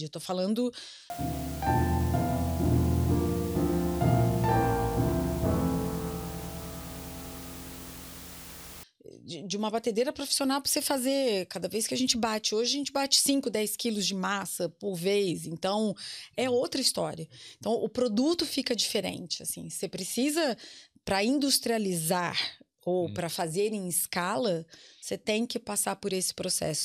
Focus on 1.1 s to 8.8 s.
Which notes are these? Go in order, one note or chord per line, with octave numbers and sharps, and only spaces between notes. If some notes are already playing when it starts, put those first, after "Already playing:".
Already playing: F5
D2 C3 E3
G5
E1 E2 D3 F3 A5
F1 E2 C3 E3 F5
E1 E2 D3 F3
G2 F3 A#3
D2 D3 F3 C4
C2 A#2 F3 F5
A5
A1 A2 E3 A#3 G5
D2 C3 F3
F1 F2 E3 A3 C4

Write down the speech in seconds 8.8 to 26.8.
de, de uma batedeira profissional para você fazer. Cada vez que a gente bate, hoje a gente bate 5, 10 quilos de massa por vez. Então, é outra história. Então, o produto fica diferente. Assim, você precisa, para industrializar ou hum. para fazer em escala, você tem que passar por esse processo.